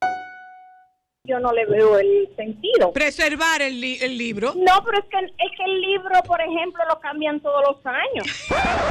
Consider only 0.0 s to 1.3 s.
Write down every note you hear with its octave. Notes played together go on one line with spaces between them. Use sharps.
F#5